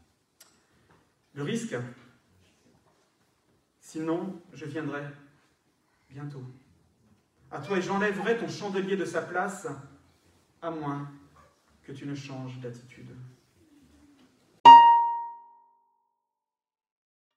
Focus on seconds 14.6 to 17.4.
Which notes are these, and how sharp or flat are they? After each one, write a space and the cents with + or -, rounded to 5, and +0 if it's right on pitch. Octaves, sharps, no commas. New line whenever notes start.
A#5 +10